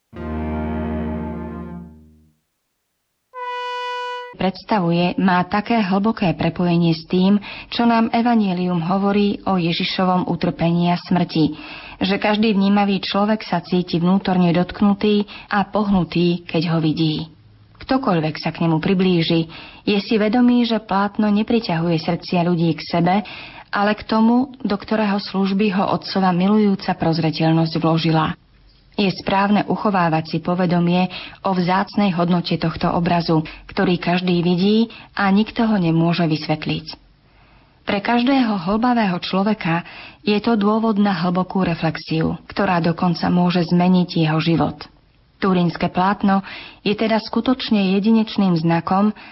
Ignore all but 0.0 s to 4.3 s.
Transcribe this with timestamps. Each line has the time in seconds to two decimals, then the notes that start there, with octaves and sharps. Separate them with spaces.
0.16 D#2 F3
3.36 B4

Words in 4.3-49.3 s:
predstavuje, má také hlboké prepojenie s tým, čo nám Evangelium hovorí o Ježišovom utrpení a smrti, že každý vnímavý človek sa cíti vnútorne dotknutý a pohnutý, keď ho vidí. Ktokoľvek sa k nemu priblíži, je si vedomý, že plátno nepriťahuje srdcia ľudí k sebe, ale k tomu, do ktorého služby ho otcova milujúca prozreteľnosť vložila. Je správne uchovávať si povedomie o vzácnej hodnote tohto obrazu, ktorý každý vidí a nikto ho nemôže vysvetliť. Pre každého hlbavého človeka je to dôvod na hlbokú reflexiu, ktorá dokonca môže zmeniť jeho život. Turínske plátno je teda skutočne jedinečným znakom,